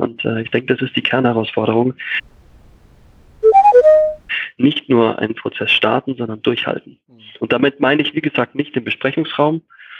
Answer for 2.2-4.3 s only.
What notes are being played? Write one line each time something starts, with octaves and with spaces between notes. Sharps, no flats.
A4
G5
G#5
B4
D#5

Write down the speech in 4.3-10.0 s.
Nicht nur einen Prozess starten, sondern durchhalten. Mhm. Und damit meine ich, wie gesagt, nicht den Besprechungsraum,